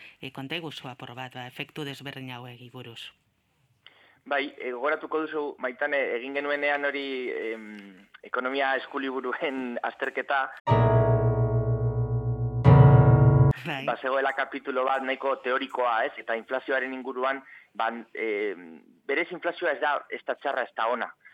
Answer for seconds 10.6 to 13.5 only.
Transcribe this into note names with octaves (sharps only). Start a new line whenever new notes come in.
B1 A#2 E4 G#4 D5 A#5
B1 E2 A#2 C#3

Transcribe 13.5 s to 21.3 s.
Bai. ba, zegoela kapitulo bat nahiko teorikoa, ez? Eta inflazioaren inguruan, ban, e, berez inflazioa ez da, ez da txarra, ez da ona.